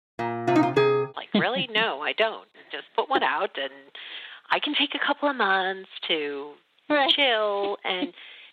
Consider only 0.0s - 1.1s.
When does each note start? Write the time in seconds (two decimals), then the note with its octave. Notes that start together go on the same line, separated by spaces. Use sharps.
0.19 A#2
0.47 C3 F4
0.56 D#4
0.63 F4
0.76 C3 G#4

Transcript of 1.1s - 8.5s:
like, "Really? no, I don't. Just put one out, and I can take a couple of months to right. chill and